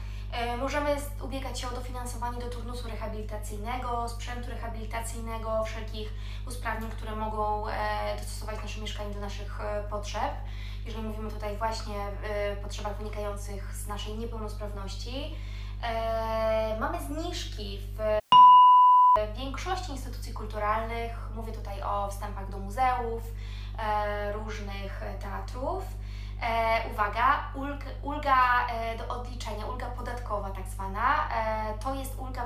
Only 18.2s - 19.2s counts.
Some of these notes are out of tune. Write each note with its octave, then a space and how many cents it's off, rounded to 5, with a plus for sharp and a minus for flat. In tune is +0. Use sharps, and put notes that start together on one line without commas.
B5 +15